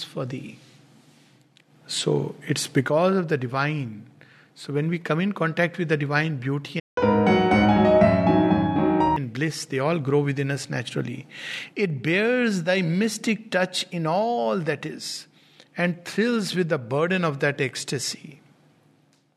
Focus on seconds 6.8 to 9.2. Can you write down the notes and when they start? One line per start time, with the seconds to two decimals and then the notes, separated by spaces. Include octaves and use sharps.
6.97 B4
7.02 G#2 A#4
7.27 F#3 F#5
7.51 G#2 F#5
7.69 G#5
7.76 F#3
7.85 D#5
8.01 F#2 E5
8.26 D#3 F#3 G#5
8.51 F#2 G#5
8.76 D#3 F#3
9.00 A#5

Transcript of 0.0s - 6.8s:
for Thee. So it's because of the divine. So when we come in contact with the divine beauty